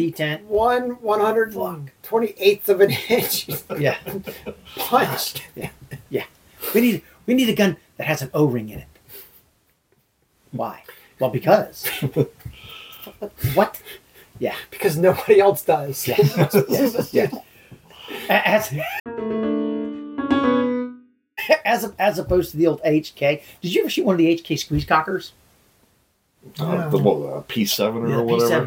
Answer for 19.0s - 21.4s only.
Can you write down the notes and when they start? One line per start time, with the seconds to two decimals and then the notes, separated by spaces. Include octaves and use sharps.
19.06 A#3
19.18 A3
19.30 A3
19.43 D4
20.18 C#4
20.31 C#4
20.43 B3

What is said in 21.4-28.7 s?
as as opposed to the old HK. Did you ever shoot one of the HK squeeze cockers? Uh, the what, uh, P7 or Yeah, the whatever.